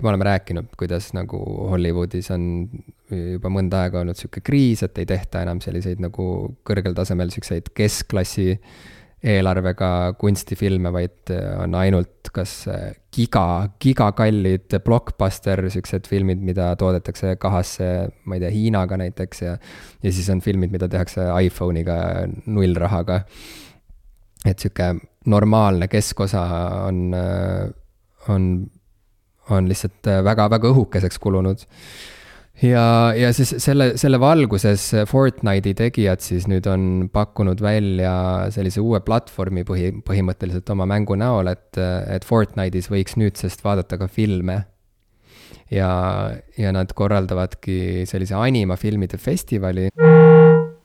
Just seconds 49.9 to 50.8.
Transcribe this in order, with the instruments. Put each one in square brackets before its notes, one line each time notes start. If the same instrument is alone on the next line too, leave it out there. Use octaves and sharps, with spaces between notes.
[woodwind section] E3 A#4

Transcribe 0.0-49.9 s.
me oleme rääkinud, kuidas nagu Hollywoodis on juba mõnda aega olnud sihuke kriis, et ei tehta enam selliseid nagu kõrgel tasemel siukseid keskklassi eelarvega kunstifilme, vaid on ainult kas giga, gigakallid blockbuster siuksed filmid, mida toodetakse kahasse, ma ei tea, Hiinaga näiteks ja. ja siis on filmid, mida tehakse iPhone'iga nullrahaga. et sihuke normaalne keskosa on, on, on lihtsalt väga-väga õhukeseks kulunud. ja, ja siis selle, selle valguses Fortnite'i tegijad siis nüüd on pakkunud välja sellise uue platvormi põhi, põhimõtteliselt oma mängu näol, et, et Fortnite'is võiks nüüdsest vaadata ka filme. ja, ja nad korraldavadki sellise animafilmide festivali